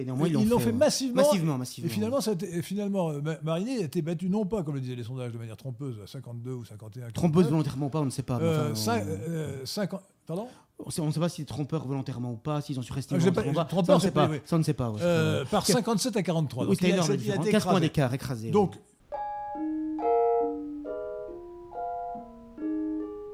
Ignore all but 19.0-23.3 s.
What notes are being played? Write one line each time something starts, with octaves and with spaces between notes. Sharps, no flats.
D5 G#5
D#4
A#4 F5 G#5
D4
G#4 B4 D#5
F4
B4 F5 G#5
A#3
D#4 G#4
G#4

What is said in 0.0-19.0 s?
Néanmoins, ils l'ont fait, fait ouais. massivement. Massivement, massivement. Et finalement, ça a été- et finalement euh, Ma- Marini a été battu non pas, comme le disaient les sondages, de manière trompeuse, à 52 ou 51. Trompeuse 49, volontairement ou pas, on ne sait pas. mais euh, enfin, cin- on- euh, 50 Pardon On ne sait pas si c'est trompeur volontairement ou pas, s'ils ont surestimé Ah, ou pas. trompeur, Ça, on ne sait pas. Ça, on ne sait pas. Euh, Par Quinze- 57 à 43. Oui, Donc, c'était il a- énorme la il a différence. été 15 points d'écart, écrasé. Donc,